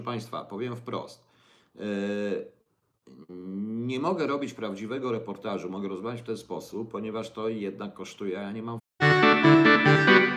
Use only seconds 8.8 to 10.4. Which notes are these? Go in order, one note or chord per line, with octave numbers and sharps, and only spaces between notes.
D3 F#4
A3 D4
D3 E4
A3 D4
D3 G4
G3 B3 F#4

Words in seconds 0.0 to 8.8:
Państwa, powiem wprost. Nie mogę robić prawdziwego reportażu, mogę rozmawiać w ten sposób, ponieważ to jednak kosztuje, ja nie mam